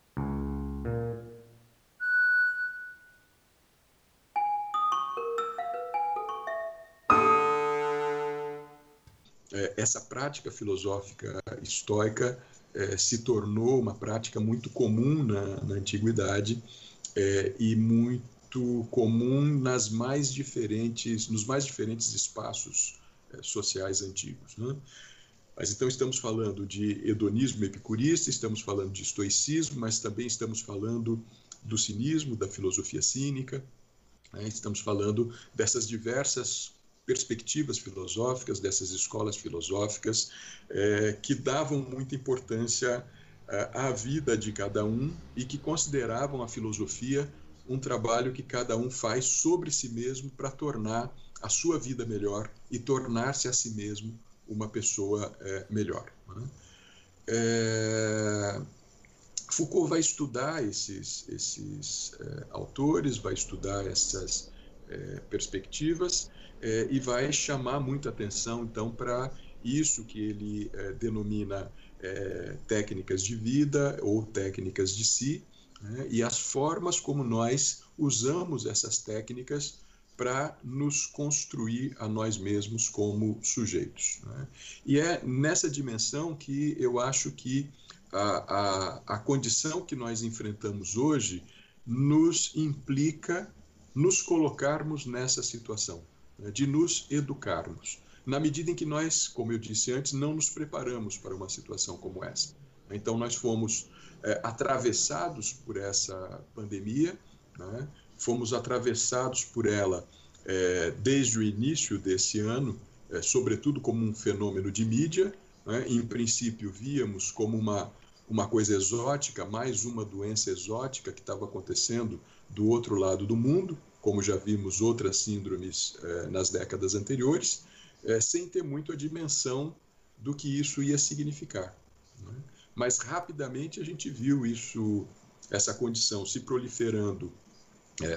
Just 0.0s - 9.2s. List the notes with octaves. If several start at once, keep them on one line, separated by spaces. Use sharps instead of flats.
C#2
A#2
F#6
G#5
D#6
C#6
A#4
E6
F5
B4
G#5
A4
C#6
E5
D3 D#6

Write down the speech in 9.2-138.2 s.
é, essa prática filosófica estoica é, se tornou uma prática muito comum na, na antiguidade e muito muito comum nas mais diferentes, nos mais diferentes espaços é, sociais antigos. Né? Mas então estamos falando de hedonismo epicurista, estamos falando de estoicismo, mas também estamos falando do cinismo, da filosofia cínica, né? estamos falando dessas diversas perspectivas filosóficas, dessas escolas filosóficas é, que davam muita importância à vida de cada um e que consideravam a filosofia um trabalho que cada um faz sobre si mesmo para tornar a sua vida melhor e tornar-se a si mesmo uma pessoa é, melhor. Né? É, Foucault vai estudar esses, esses é, autores, vai estudar essas é, perspectivas é, e vai chamar muita atenção, então, para isso que ele é, denomina técnicas de vida ou técnicas de si, né, e as formas como nós usamos essas técnicas para nos construir a nós mesmos como sujeitos. Né? E é nessa dimensão que eu acho que a, a, a condição que nós enfrentamos hoje nos implica nos colocarmos nessa situação, né, de nos educarmos, na medida em que nós, como eu disse antes, não nos preparamos para uma situação como essa. Então, nós fomos é, atravessados por essa pandemia, né? fomos atravessados por ela é, desde o início desse ano, é, sobretudo como um fenômeno de mídia. Né? Em princípio, víamos como uma, uma coisa exótica, mais uma doença exótica que estava acontecendo do outro lado do mundo, como já vimos outras síndromes nas décadas anteriores, sem ter muito a dimensão do que isso ia significar. Né? Mas rapidamente a gente viu isso, essa condição se proliferando é,